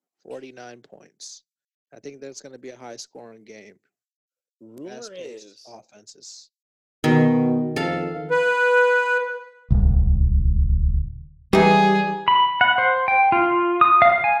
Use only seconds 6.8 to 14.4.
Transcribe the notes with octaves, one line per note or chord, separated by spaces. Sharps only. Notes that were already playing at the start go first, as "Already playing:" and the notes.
B2 D#3
F2 A4 F5
B4
D1 C2
E3 G3 D#4 G4 G#4
B5
F#5
C5
G5
F4
D#6
F5
G#5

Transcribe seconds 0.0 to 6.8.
forty nine points. I think that's going to be a high scoring game. Rumor is, offenses.